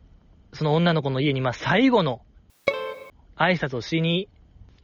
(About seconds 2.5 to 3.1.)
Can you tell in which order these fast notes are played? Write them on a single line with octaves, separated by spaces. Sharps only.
C#5 A4 C5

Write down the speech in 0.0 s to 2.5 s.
その女の子の家に、ま、最後の